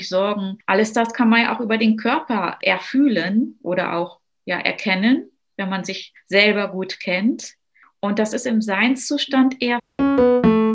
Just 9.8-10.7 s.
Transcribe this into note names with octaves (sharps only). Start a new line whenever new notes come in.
C#4
B3
A3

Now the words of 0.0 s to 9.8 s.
ich Sorgen? Alles das kann man ja auch über den Körper erfühlen oder auch ja erkennen, wenn man sich selber gut kennt. Und das ist im Seinszustand eher